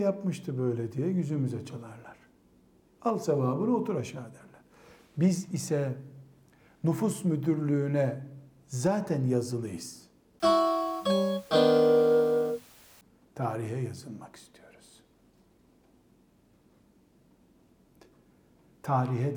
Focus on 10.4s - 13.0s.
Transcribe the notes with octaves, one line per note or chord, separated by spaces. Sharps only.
E4 F#4 B5
G3 C#5 G#5
D#3 B3 D4 A#4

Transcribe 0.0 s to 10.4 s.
yapmıştı böyle diye yüzümüze çalarlar. Al sevabını otur aşağı derler. Biz ise nüfus müdürlüğüne zaten yazılıyız.